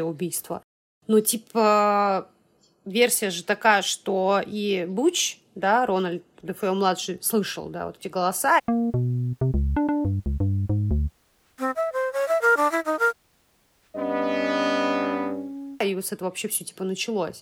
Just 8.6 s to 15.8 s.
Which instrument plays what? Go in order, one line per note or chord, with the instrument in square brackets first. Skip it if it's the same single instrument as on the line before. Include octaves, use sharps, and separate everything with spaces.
[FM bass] A#3
B2
C3
C#2
D4
D4
G2
C#2
G2
G#2
D2
[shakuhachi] C4
E5
C5
C#5
E5
A#4
D4
E4
D#4
A#4
[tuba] G2 [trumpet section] B3 [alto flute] C#4 [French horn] D#5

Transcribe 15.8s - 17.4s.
и вот с этого вообще все типа началось.